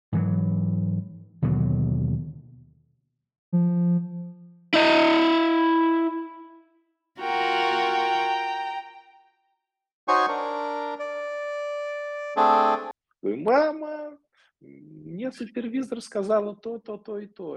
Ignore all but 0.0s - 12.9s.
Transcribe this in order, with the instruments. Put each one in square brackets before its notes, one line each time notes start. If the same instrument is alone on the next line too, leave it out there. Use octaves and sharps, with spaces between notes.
[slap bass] G#2 E3 F#3
D#2 B2 D3 F#3
[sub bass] F3
[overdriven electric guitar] E4 D#5
[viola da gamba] F4 F#4 A#4 [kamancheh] G5 A#5
[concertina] D#4 F#4 C5 C#5 G#5 C#6
D4 A#4
D5
A3 C4 D4 G#4 A4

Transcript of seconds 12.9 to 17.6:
Говорю, мама, мне супервизор сказала то, то, то и то.